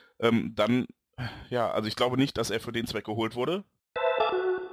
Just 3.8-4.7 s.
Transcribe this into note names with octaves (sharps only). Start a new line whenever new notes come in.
B4 C5 E5 A5
A4 E5 F5 G#5 A5 D6
F#4